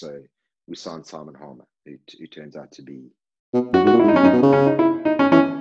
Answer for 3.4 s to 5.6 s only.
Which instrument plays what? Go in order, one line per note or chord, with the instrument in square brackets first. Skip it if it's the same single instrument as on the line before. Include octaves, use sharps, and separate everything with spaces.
[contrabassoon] B2
[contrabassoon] F#2 [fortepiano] F#4
[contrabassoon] G#2
[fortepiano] F#4
[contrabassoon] A#2
[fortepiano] E4
[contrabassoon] G#2
[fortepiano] D#4
[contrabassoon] F#2
[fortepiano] C#4
[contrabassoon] F#2 [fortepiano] D#4
[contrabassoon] B2
C#3
[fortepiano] C#4
D#4
E4
D#4
C#4
[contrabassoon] E3 [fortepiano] C#4